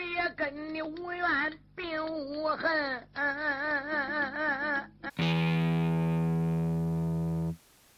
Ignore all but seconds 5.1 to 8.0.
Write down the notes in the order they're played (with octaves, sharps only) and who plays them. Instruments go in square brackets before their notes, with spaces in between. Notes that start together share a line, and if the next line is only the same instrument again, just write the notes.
[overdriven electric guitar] E2 E3